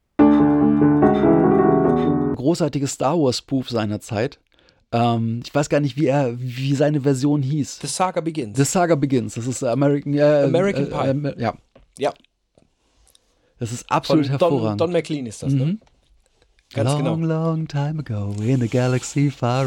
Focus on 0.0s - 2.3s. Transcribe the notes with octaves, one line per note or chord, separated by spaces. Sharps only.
D2 D4
D3
D2
D3
C#2 F#4
C#3 E3 E4
C#2 F#4
G4
F#4
C#3 E3
E2 F#4
D3